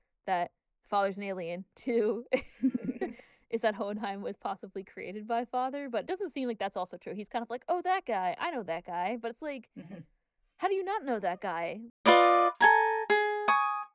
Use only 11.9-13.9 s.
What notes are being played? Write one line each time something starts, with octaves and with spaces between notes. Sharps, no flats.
F4 B4 D5 D#5
A4 G#5 A#5
G#4
G#5 C#6 D#6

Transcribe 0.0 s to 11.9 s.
that Father's an alien. Two is that Hohenheim was possibly created by Father, but it doesn't seem like that's also true. He's kind of like, oh, that guy, I know that guy, but it's like, Mhm. how do you not know that guy?